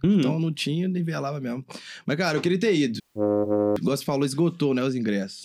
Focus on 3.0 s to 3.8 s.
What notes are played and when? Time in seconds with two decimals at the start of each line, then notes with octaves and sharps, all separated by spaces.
3.17 G#2
3.46 G#2